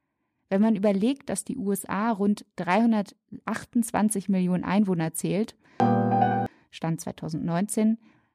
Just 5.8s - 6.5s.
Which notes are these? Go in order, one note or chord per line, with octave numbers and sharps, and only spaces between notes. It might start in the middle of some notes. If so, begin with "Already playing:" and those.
Already playing: A#2 G3 B3 F#5 G5
G5
F#5
G5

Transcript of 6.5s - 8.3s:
Stand 2019,